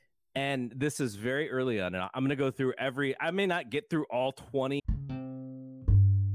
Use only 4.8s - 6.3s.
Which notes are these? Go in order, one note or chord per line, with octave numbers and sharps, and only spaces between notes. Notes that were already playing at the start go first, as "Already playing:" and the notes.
C#3
C3
G2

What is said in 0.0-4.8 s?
And this is very early on and i'm going to go through every i may not get through all